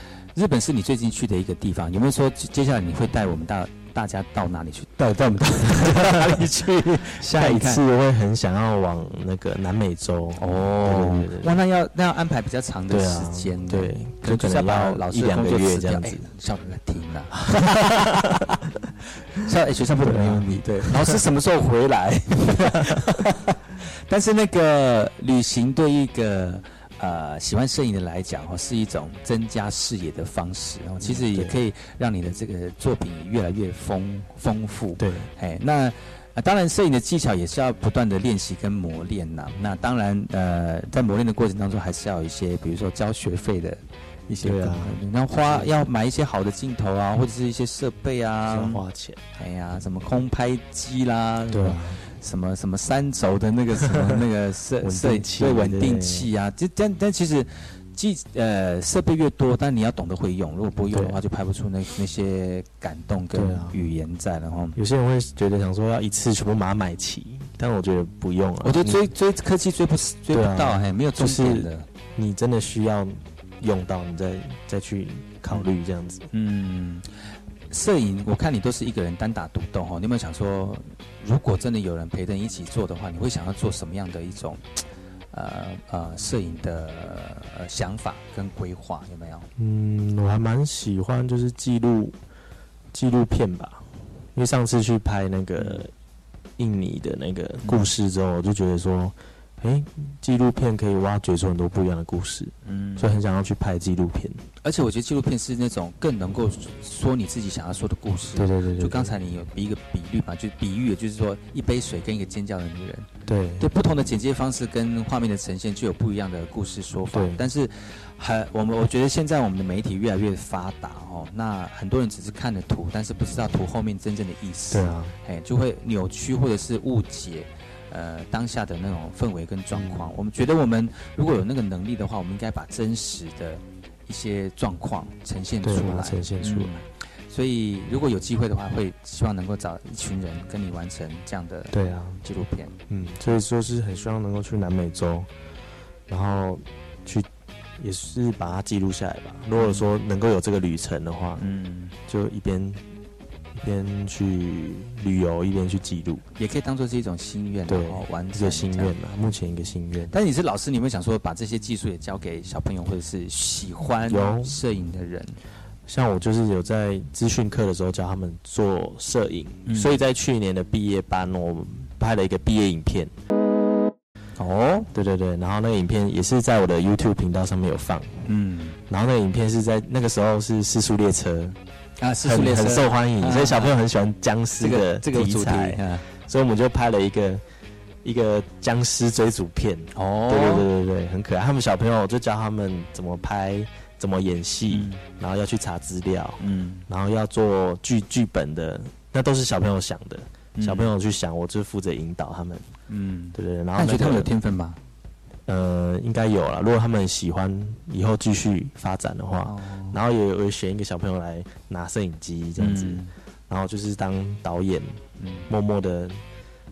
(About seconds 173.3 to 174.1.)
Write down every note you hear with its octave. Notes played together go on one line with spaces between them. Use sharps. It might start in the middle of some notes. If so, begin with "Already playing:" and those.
Already playing: G#3 B3 D#4